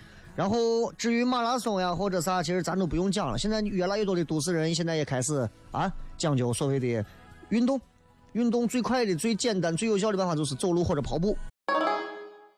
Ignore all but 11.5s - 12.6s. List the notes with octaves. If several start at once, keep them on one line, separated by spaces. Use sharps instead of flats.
C#5
D#4
E4
G#4